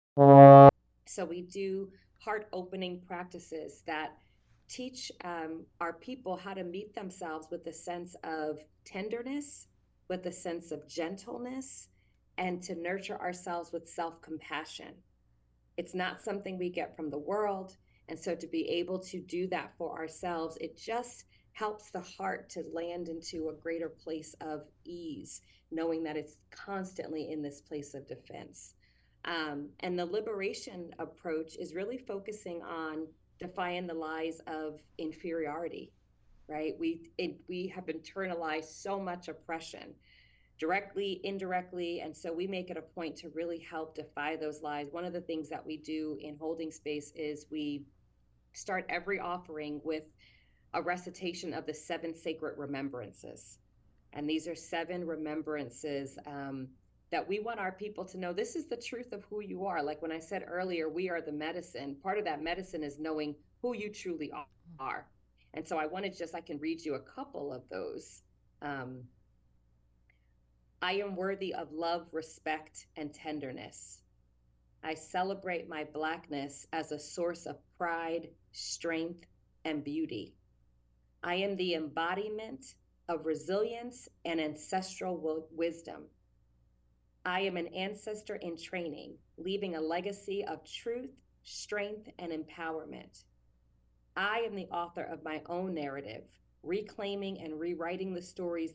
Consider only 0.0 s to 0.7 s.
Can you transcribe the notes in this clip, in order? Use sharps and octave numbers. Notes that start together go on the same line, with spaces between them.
C#3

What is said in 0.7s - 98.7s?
So we do heart opening practices that teach um, our people how to meet themselves with a sense of tenderness, with a sense of gentleness, and to nurture ourselves with self compassion. It's not something we get from the world. And so to be able to do that for ourselves, it just helps the heart to land into a greater place of ease, knowing that it's constantly in this place of defense. Um, and the liberation approach is really focusing on defying the lies of inferiority, right? We it, we have internalized so much oppression, directly, indirectly, and so we make it a point to really help defy those lies. One of the things that we do in holding space is we start every offering with a recitation of the seven sacred remembrances. And these are seven remembrances um, that we want our people to know this is the truth of who you are. Like when I said earlier, we are the medicine. Part of that medicine is knowing who you truly are. And so I wanted just, I can read you a couple of those. Um, I am worthy of love, respect, and tenderness. I celebrate my Blackness as a source of pride, strength, and beauty. I am the embodiment of resilience and ancestral w- wisdom. I am an ancestor in training, leaving a legacy of truth, strength, and empowerment. I am the author of my own narrative, reclaiming and rewriting the stories